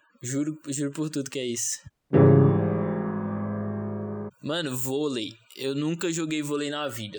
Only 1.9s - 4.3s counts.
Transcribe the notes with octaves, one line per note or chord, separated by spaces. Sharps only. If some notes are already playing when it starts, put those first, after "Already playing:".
G#1 G#2 C#3 E3 G3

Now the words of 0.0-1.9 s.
Juro, juro por tudo que é isso.